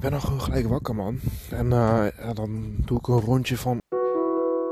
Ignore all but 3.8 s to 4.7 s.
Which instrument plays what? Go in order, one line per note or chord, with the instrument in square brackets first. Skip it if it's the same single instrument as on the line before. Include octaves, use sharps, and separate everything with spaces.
[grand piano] F#4 [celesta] B4
[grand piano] E4
[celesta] B4